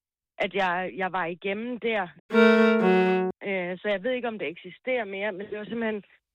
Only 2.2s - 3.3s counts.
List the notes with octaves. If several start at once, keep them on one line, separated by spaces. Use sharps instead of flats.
A3 A#4
F#3